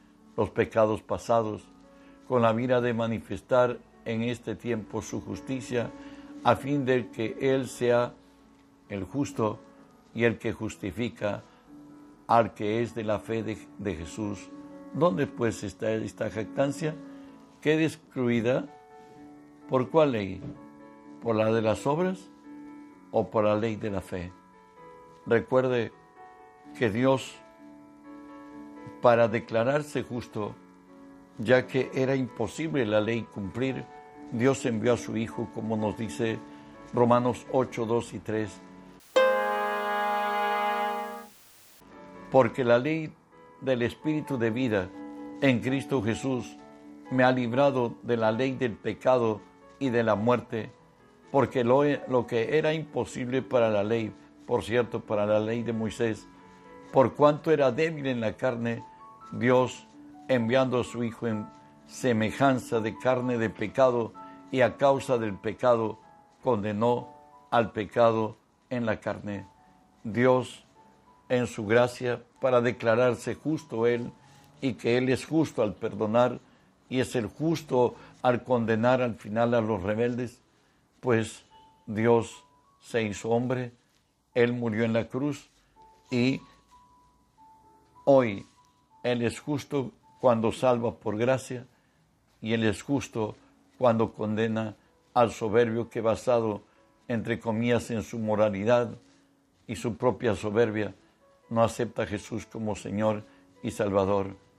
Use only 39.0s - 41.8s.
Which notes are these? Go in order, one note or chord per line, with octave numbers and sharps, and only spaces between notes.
G#3 A#3 G#4 C5